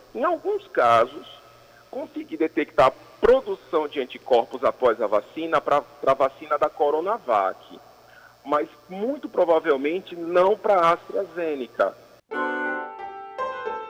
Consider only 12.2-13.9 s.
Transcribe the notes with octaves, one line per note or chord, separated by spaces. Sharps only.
B3 D4 F#4 A4 C5
G4
G4
C5
B4
A4